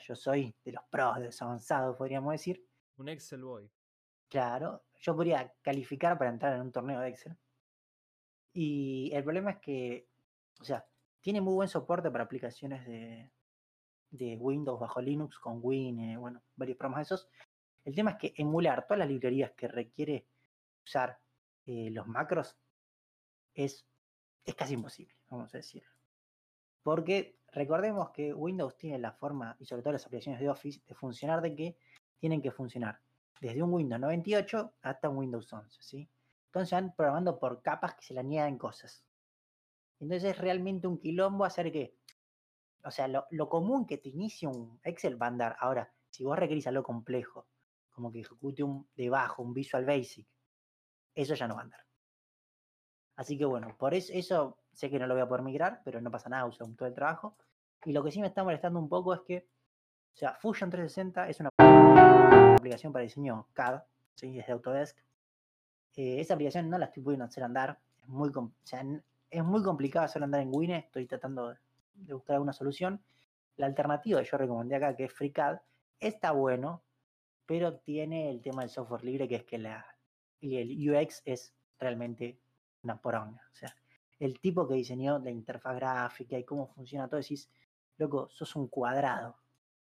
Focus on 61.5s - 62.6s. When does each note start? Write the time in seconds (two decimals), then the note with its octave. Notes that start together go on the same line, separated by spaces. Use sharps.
61.59 C2 C3 D#3 G4
61.96 F#4
62.31 A#2 G4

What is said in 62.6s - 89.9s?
aplicación para diseño CAD, ¿sí? desde Autodesk. Eh, esa aplicación no la estoy pudiendo hacer andar, es muy, o sea, es muy complicado hacer andar en Wine, estoy tratando de, de buscar alguna solución. La alternativa que yo recomendé acá, que es FreeCAD, está bueno, pero tiene el tema del software libre, que es que la, y el UX es realmente una poronga. O sea, el tipo que diseñó la interfaz gráfica y cómo funciona todo, decís, loco, sos un cuadrado.